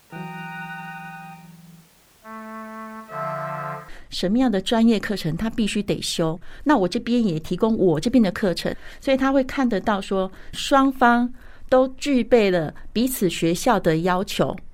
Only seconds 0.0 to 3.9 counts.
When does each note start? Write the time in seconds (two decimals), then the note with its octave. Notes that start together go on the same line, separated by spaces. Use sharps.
0.12 E3 F#3 G5 A#5 D#6 F#6
2.23 A3
3.10 D3 F3 E5